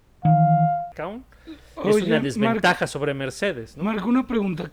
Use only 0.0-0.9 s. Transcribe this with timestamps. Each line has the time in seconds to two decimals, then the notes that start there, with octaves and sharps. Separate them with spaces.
0.25 D#3 E3 F5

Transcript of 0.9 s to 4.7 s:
Kaun. Es una desventaja sobre Mercedes. ¿no? Marco, una pregunta.